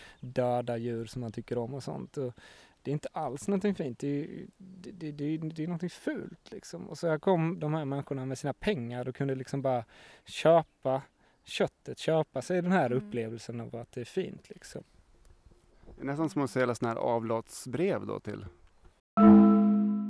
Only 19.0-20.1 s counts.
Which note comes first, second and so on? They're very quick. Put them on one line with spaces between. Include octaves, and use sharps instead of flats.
G#3 A4 E4 C4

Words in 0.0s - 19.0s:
döda djur som man tycker om och sånt. Och det är inte alls någonting fint. Det är, det, det, det, det är någonting fult liksom. Och så här kom de här människorna med sina pengar och kunde liksom bara köpa köttet, köpa sig den här Mm. upplevelsen av att det är fint liksom. Det är nästan som att sälja sådana här avlatsbrev då till.